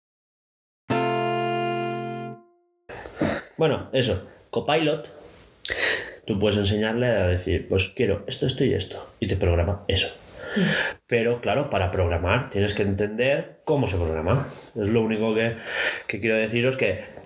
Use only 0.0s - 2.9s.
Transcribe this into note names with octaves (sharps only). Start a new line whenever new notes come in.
C3 A3 F4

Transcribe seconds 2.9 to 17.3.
Bueno, eso. Copilot. Tú puedes enseñarle a decir, pues quiero esto, esto y esto. Y te programa eso. Pero claro, para programar tienes que entender cómo se programa. Es lo único que, que quiero deciros que,